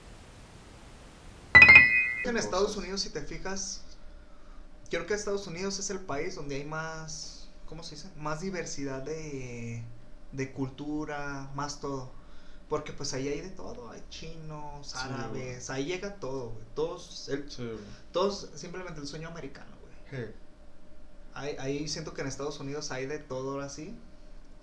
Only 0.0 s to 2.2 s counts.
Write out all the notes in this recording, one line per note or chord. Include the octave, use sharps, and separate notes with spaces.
B6
D#7
C7
D#7